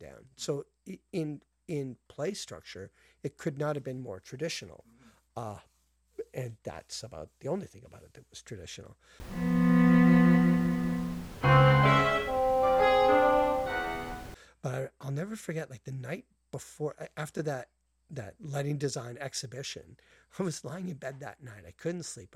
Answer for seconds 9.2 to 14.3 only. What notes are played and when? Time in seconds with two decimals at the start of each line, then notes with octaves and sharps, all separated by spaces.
9.30 F3 B3
11.43 C#2 G#3 C4 F#5 C6 C#6 D#7
11.83 C#4 G#4 D5 E5
12.27 C4
12.63 F3 D5
12.80 G#4
13.09 D4
13.66 E2 F#5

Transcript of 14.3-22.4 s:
But I'll never forget, like the night before, after that that lighting design exhibition, I was lying in bed that night. I couldn't sleep.